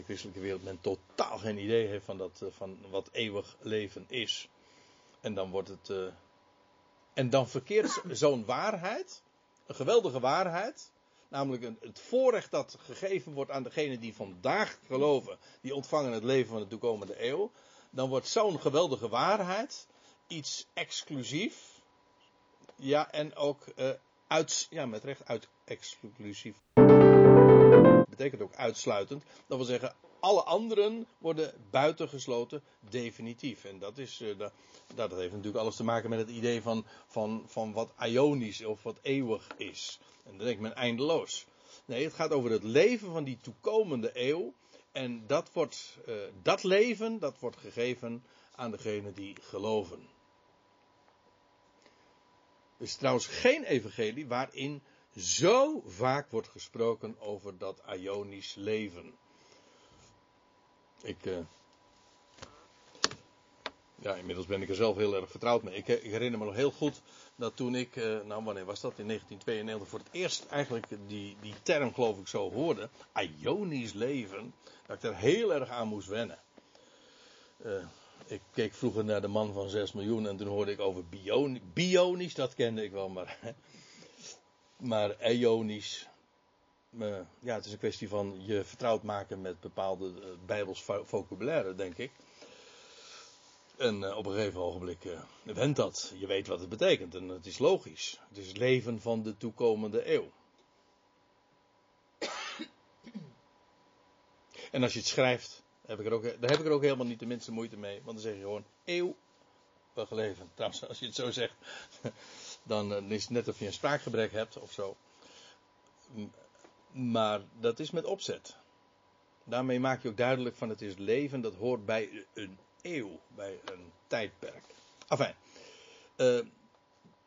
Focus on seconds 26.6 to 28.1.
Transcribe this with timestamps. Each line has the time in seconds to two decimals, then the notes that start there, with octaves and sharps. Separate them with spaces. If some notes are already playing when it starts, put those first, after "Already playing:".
26.77 C3 G3 D4 A4
26.89 A4
27.01 G4
27.13 G4
27.24 C3 G3 D4 A4
27.36 B4
27.48 A4
27.60 A4
27.72 A2 F3 B3 D4 B4
27.84 C5